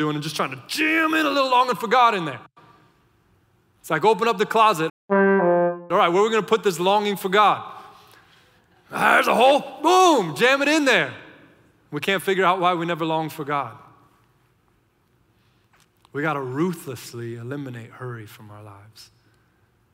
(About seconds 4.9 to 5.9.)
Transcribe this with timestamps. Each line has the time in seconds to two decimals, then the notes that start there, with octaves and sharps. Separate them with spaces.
5.11 G3
5.40 F3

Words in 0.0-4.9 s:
doing and just trying to jam in a little longing for God in there. It's like open up the closet.